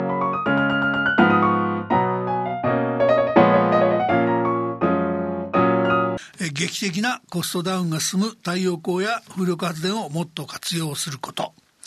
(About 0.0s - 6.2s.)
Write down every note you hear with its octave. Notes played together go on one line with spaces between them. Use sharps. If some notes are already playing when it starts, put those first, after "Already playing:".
Already playing: C#3 F#3 A#3
B5
C#6
D#6
C#3 G#3 C#4 F6
F6
F6
F6
F6
F#6
G#2 F3 B3 F6
D#6
C#6
B2 F#3 B3 A#5
G#5
F5
B2 A#3 C#4 D#5
C#5
D#5
C#5
D#5
A#2 F3 G#3 B3 C#5
C#5
D#5
C#5
D#5
F#5
A#2 F3 A#3 C#4 F5
A#5
C#6
F#2 F3 G#3 C#4 D#6
A#2 F#3 C#4 D#6
F6
D#6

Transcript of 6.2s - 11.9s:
えー、劇的なコストダウンが進む太陽光や風力発電をもっと活用すること。